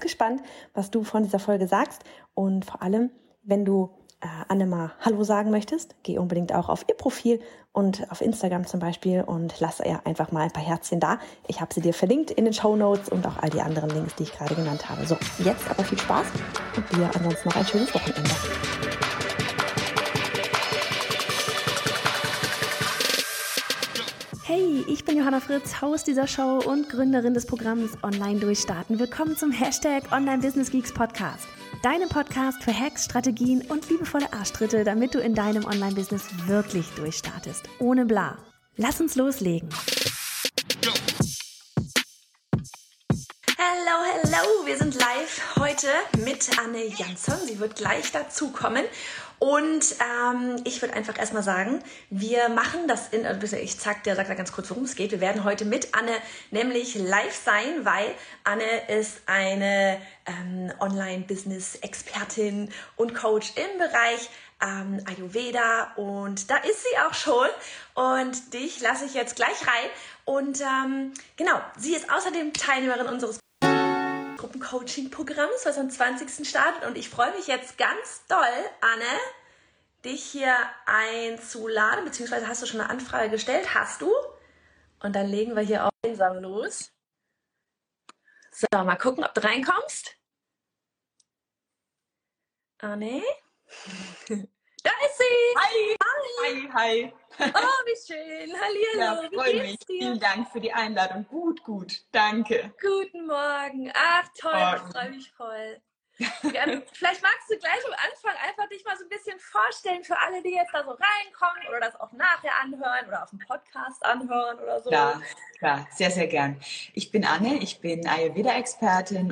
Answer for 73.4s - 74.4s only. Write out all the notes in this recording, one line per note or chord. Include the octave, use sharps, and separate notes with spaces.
C#4 F#4 A4